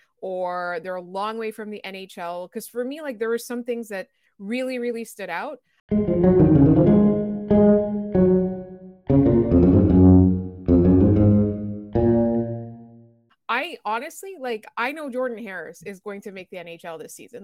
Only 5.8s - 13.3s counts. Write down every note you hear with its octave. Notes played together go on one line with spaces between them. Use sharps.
G#3
F3
F#3
D#3
C#3
D#3
F3
G#3
G#3
F#3
C#3
A#2
F2
F#2
G#2
F#2
F2
F#2
G#2
G#2
A#2